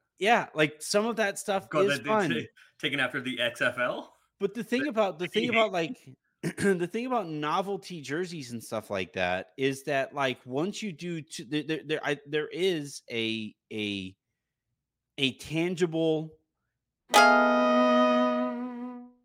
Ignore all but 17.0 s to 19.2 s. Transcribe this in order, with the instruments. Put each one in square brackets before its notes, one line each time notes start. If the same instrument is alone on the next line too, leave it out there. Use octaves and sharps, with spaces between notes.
[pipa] A3 G#4 F5 [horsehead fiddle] B3 [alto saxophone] D#5